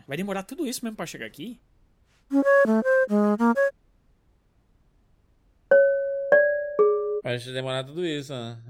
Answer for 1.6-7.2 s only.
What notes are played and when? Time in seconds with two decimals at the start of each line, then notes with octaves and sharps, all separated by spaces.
2.32 C#4
2.44 C#5
2.67 A3
2.84 C5
3.09 G#3
3.39 A#3
3.56 C#5
5.71 C#5
6.32 D5
6.79 G#4